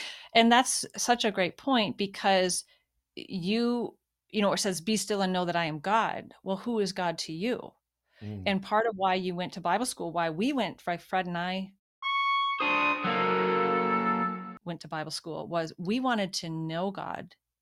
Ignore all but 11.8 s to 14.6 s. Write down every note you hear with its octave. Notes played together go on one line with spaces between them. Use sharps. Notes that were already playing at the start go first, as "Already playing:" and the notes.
C#6
D4 C5 D#6
F#3 A#3 A4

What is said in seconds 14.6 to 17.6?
went to Bible school, was we wanted to know God